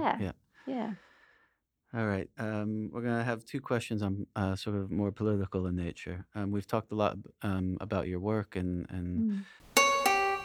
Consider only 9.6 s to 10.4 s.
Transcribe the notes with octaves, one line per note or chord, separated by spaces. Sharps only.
C#5
G4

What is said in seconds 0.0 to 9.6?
Yeah. Yeah. yeah All right. Um, we're going to have two questions on uh, sort of more political in nature. Um, we've talked a lot um, about your work and, and Mm.